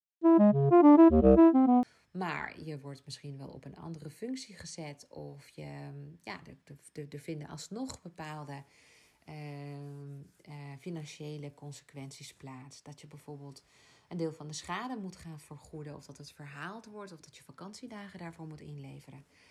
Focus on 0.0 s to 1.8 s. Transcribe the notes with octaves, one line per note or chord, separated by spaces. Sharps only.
E4
G#3
C#3
F4
D4
E4
D#2
C2
E4
C4
B3